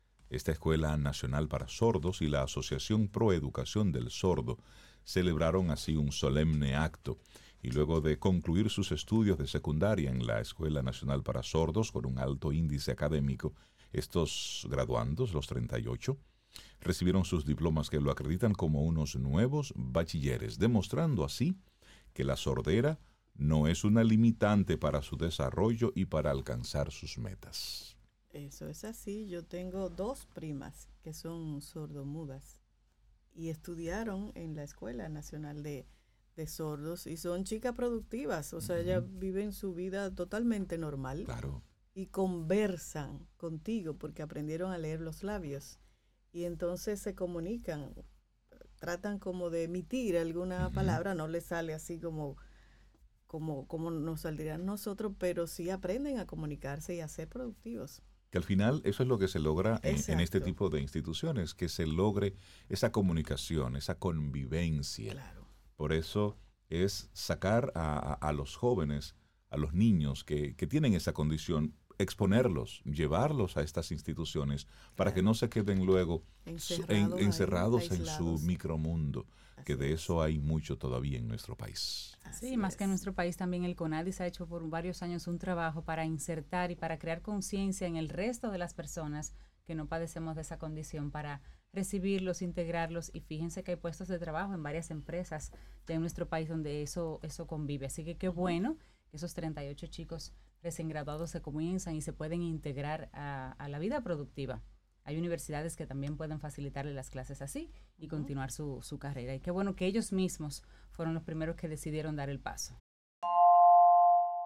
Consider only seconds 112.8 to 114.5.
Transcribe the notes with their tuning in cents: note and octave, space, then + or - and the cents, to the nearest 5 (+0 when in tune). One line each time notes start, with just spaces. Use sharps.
F5 +5 A5 -15 C6 +0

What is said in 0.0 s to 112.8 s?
Esta Escuela Nacional para Sordos y la Asociación Pro Educación del Sordo celebraron así un solemne acto y luego de concluir sus estudios de secundaria en la Escuela Nacional para Sordos con un alto índice académico, estos graduandos, los 38, recibieron sus diplomas que lo acreditan como unos nuevos bachilleres, demostrando así que la sordera no es una limitante para su desarrollo y para alcanzar sus metas. Eso es así. Yo tengo dos primas que son sordomudas y estudiaron en la Escuela Nacional de, Sordos y son chicas productivas. O sea, ellas viven su vida totalmente normal. Claro. Y conversan contigo porque aprendieron a leer los labios. Y entonces se comunican, tratan como de emitir alguna palabra, no les sale así como como, como nos saldrían nosotros, pero sí aprenden a comunicarse y a ser productivos. Que al final eso es lo que se logra en, este tipo de instituciones, que se logre esa comunicación, esa convivencia. Claro. Por eso es sacar a, los jóvenes, a los niños que, que tienen esa condición, exponerlos, llevarlos a estas instituciones para que no se queden luego encerrados en su micromundo, que de eso hay mucho todavía en nuestro país. sí, más que en nuestro país también el CONADIS ha hecho por varios años un trabajo para insertar y para crear conciencia en el resto de las personas que no padecemos de esa condición para recibirlos, integrarlos. Y fíjense que hay puestos de trabajo en varias empresas de nuestro país donde eso, eso convive. Así que qué bueno que esos 38 chicos recién graduados se comienzan y se pueden integrar a, la vida productiva. Hay universidades que también pueden facilitarle las clases así y continuar su, su, carrera. Y qué bueno que ellos mismos fueron los primeros que decidieron dar el paso.